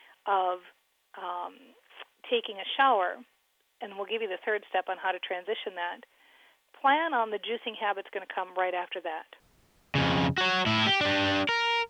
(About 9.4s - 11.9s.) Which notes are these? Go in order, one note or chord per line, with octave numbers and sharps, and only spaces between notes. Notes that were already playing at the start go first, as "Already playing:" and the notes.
F2 C#3
F#4 C#5
A2 E4
G4
D4 G4
A#4